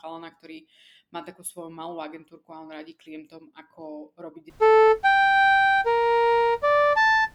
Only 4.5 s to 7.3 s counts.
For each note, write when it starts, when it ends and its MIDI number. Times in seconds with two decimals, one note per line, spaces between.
4.61 4.92 69
5.04 5.81 79
5.86 6.54 70
6.63 6.93 74
6.96 7.24 81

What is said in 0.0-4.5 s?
chalana, ktorý má takú svoju malú agentúrku a on radí klientom, ako robiť